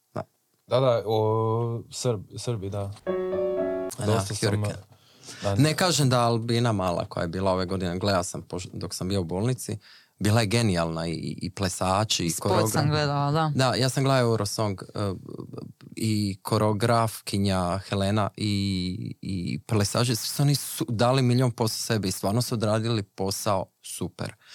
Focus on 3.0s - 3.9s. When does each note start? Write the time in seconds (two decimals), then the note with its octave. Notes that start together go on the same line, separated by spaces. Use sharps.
3.07 F#3 C#5
3.31 F#3 D5
3.57 C#4 E5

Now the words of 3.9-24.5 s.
Da, Dosta sam... Da, Ne kažem da Albina Mala koja je bila ove godine, gledao sam poš- dok sam bio u bolnici, bila je genijalna i, i plesači i Spot sam koreograf. gledala, da. Da, ja sam gledao Eurosong uh, i koreografkinja Helena i, i plesaži, svi su oni su dali milion posto sebe i stvarno su odradili posao super.